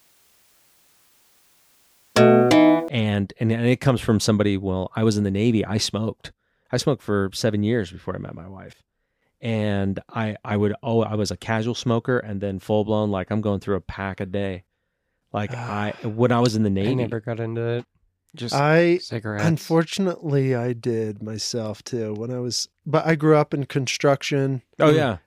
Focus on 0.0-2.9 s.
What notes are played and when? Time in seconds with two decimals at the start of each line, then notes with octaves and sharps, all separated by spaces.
2.16 B2 A3
2.51 E3 D#4